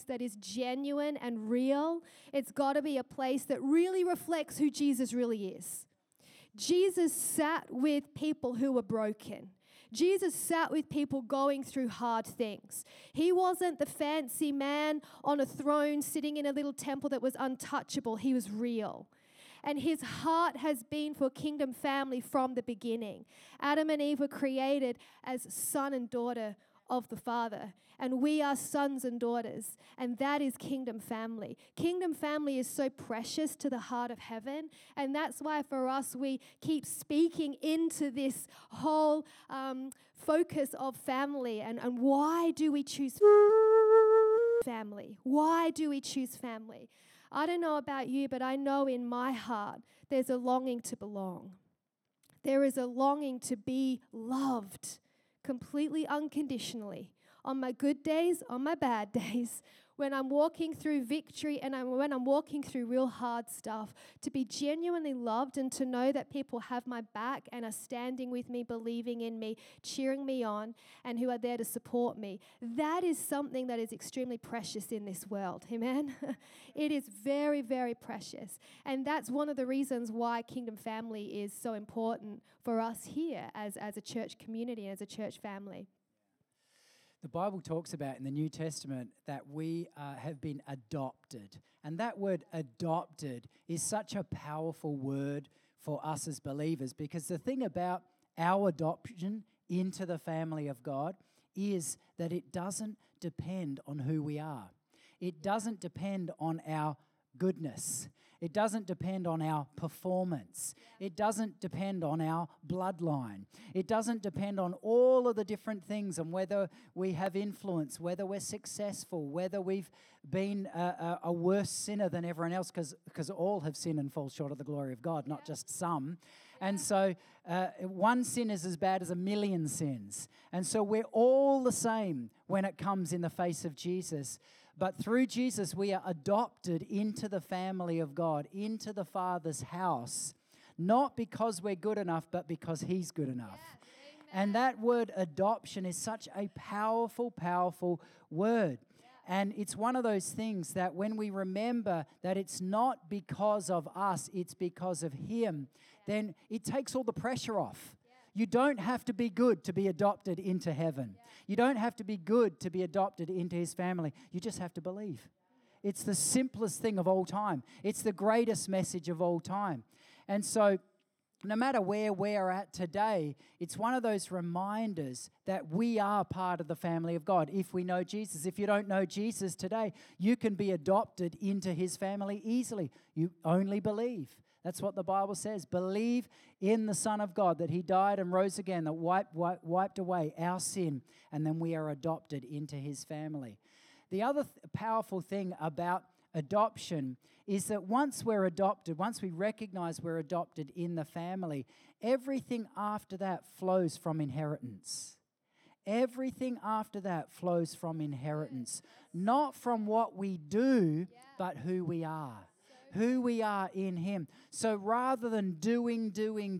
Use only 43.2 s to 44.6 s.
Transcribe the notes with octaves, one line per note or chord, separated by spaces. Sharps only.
G#4
A4
A#4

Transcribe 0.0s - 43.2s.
that is genuine and real. It's got to be a place that really reflects who Jesus really is. Jesus sat with people who were broken. Jesus sat with people going through hard things. He wasn't the fancy man on a throne sitting in a little temple that was untouchable. He was real. And his heart has been for kingdom family from the beginning. Adam and Eve were created as son and daughter of the Father. And we are sons and daughters. And that is kingdom family. Kingdom family is so precious to the heart of heaven. And that's why for us, we keep speaking into this whole um, focus of family. And, and why do we choose